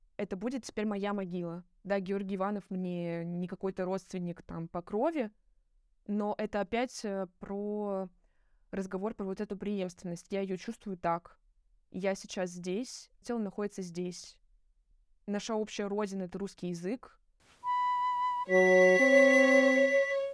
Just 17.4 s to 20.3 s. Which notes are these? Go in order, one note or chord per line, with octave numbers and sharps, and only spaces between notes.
B5
F#3 C#5 B6
C4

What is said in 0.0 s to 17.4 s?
это будет теперь моя могила. Да, Георгий Иванов мне не какой-то родственник там по крови, но это опять э, про разговор про вот эту преемственность. Я ее чувствую так. Я сейчас здесь, тело находится здесь. Наша общая родина— это русский язык.